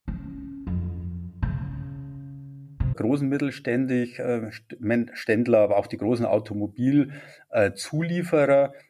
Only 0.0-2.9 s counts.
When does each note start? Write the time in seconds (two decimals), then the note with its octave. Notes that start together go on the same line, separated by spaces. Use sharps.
0.08 C#4
0.67 F2
1.42 C#3
2.80 C3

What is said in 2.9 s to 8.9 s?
großen Mittelständig, äh, Ständler, aber auch die großen Automobilzulieferer.